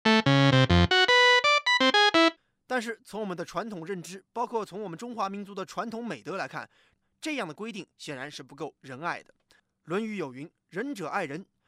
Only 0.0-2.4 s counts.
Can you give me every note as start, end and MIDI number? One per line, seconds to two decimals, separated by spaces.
0.05 0.20 57
0.26 0.50 49
0.52 0.64 48
0.70 0.85 41
0.91 1.04 66
1.08 1.39 71
1.44 1.58 74
1.67 1.77 83
1.80 1.90 60
1.94 2.09 68
2.14 2.28 64